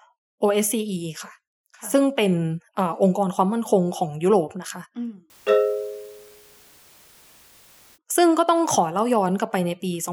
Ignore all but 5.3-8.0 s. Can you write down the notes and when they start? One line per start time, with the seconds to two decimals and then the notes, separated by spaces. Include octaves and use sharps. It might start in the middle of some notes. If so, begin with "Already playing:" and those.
5.47 G#4 C5 D#5 E6 A#6 E7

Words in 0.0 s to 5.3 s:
OSCE ค่ะค่ะ ซึ่งเป็นเออองค์กรความมั่นคงของยุโรปนะคะอืม